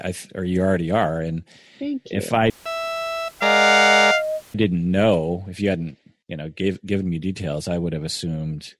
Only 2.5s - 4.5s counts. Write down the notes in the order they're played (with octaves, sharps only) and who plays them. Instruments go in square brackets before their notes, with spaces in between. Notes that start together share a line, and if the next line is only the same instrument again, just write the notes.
[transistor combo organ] E5
[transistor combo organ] G#3 A#4 D5 [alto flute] D#5 [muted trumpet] F5 [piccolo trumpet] F#5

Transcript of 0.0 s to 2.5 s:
I th- or you already are. And Thank you. if I